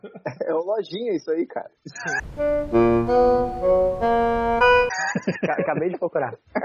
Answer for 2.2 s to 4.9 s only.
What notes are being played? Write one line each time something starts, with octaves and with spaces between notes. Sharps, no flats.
D4
A#2
B3
F#3
A#3
B4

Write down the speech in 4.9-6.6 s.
Ca- Acabei de procurar.